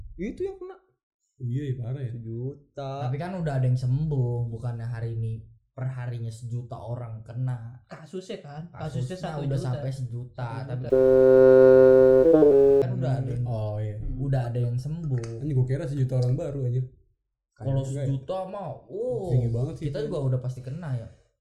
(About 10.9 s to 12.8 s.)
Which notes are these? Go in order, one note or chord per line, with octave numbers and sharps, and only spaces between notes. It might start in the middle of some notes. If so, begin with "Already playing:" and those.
C3
E3
D#3
D3
C#3